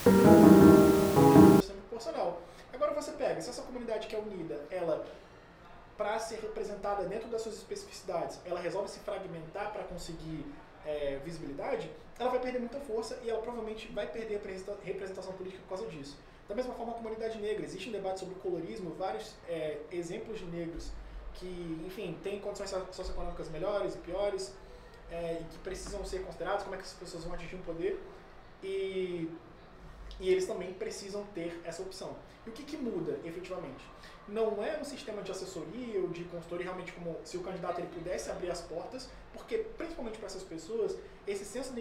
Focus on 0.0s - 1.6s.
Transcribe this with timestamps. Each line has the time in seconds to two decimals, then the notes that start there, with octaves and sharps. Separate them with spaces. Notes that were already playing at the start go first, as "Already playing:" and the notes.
0.06 G3 A#3
0.24 E3 G#3
0.43 D#3 G3
0.61 D#3 G3
1.16 C#3 E3
1.35 D#3 G3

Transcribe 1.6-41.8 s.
sistema proporcional. Agora você pega, se essa comunidade que é unida, ela para ser representada dentro das suas especificidades, ela resolve se fragmentar para conseguir é, visibilidade, ela vai perder muita força e ela provavelmente vai perder a representação política por causa disso. Da mesma forma, a comunidade negra. Existe um debate sobre colorismo, vários é, exemplos de negros que, enfim, têm condições socioeconômicas melhores e piores é, e que precisam ser considerados, como é que as pessoas vão atingir um poder. E, e eles também precisam ter essa opção. E o que, que muda, efetivamente? não é um sistema de assessoria ou de consultoria realmente como se o candidato ele pudesse abrir as portas, porque principalmente para essas pessoas, esse senso de